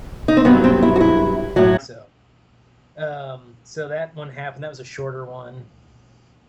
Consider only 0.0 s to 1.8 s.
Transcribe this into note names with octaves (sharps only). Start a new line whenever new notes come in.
D#4
C4
G2 F#3 B3
C4
E4
F#4
E4
A2 F#3 F#4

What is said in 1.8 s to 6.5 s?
So, um, so that one happened. That was a shorter one.